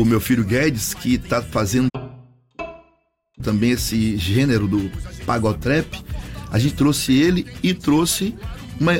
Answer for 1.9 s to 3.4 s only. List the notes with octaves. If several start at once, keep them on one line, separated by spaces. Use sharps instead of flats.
B2
E4